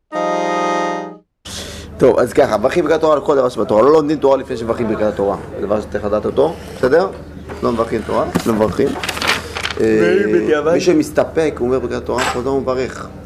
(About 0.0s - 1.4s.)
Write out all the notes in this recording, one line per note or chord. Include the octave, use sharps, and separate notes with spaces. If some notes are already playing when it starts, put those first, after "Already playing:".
F3 G3 D#4 G#4 D#5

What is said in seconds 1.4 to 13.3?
טוב, אז ככה, מברכים ברכת תורה על כל דבר שבתורה. לא לומדים תורה לפני שמברכים ברכת התורה. זה דבר שצריך לדעת אותו, בסדר? לא מברכים תורה, לא מברכים. אה, מי שמסתפק, הוא אומר ברכת התורה, חוזר ומברך.